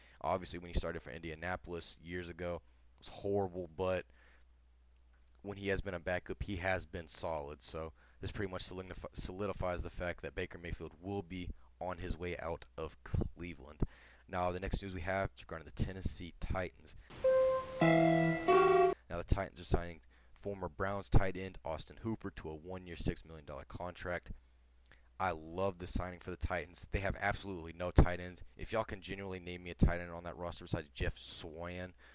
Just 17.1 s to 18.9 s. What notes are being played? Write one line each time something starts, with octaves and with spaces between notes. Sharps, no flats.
C5
E3 E5 F5
F#4 G4 F5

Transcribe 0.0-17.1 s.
Obviously, when he started for Indianapolis years ago, it was horrible, but when he has been a backup, he has been solid. So this pretty much solidifies the fact that Baker Mayfield will be on his way out of Cleveland. Now, the next news we have is regarding the Tennessee Titans.